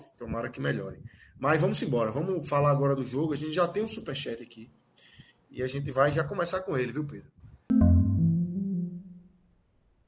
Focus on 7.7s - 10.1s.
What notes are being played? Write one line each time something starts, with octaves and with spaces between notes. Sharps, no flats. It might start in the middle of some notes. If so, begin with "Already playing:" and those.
Already playing: A3 C4
F2
G2
E3
F3
G3
F3